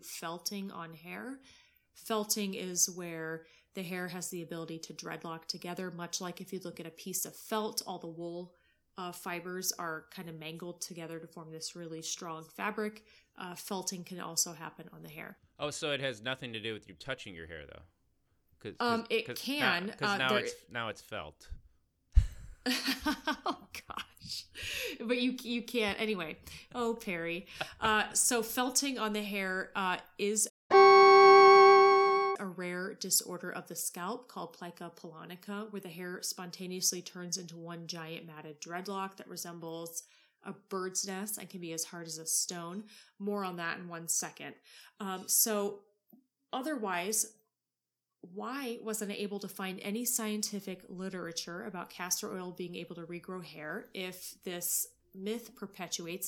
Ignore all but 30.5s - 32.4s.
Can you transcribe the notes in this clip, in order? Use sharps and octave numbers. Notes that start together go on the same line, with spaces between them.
G4 C#6